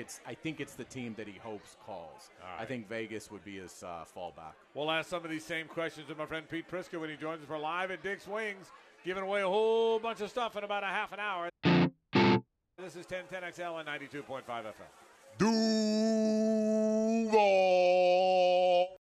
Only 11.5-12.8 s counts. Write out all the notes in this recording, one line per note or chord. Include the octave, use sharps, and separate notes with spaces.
D3 F3 C4
B2 G3 C4 F4 A4